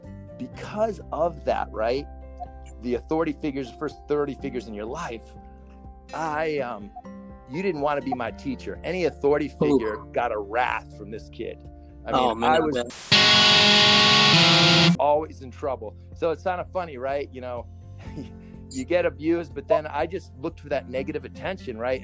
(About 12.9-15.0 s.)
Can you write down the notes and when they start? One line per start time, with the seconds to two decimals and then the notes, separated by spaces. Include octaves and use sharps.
13.12 G#3 F#4
14.34 E3 F3